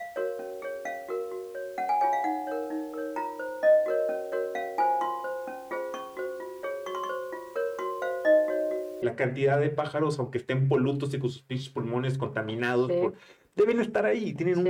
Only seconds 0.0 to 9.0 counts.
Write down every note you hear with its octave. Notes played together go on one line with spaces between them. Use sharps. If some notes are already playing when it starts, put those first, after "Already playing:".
Already playing: F5
F#4 A#4 C#5
C#4
G#4 C#5
C#4 F5
F#4 A#4
F#4
C#5
C#4 F#5
G#5
F4 G#4 C#5 G#5
F5
D#4 F#5
A#4 C#5
D#4
A#4 C#5
F4 A#5
C5
C#4 D#5
F#4 A#4 C#5
C#4
F#4 A#4 C#5
C#4 F5
F4 C5 G#5
F4 C6
C5
C#4
F4 G#4 C5
C#4 C#6
F#4 C5
F4
G#4 C#5
F#4 C#6
C6
C#6
C5
F4
A#4 C#5
F#4 C6
C5 F5
D#4 D#5
F#4 C#5
F#4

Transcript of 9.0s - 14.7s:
La cantidad de pájaros, aunque estén polutos y con sus pinches pulmones contaminados, Sí. por- deben estar ahí, tienen Sí.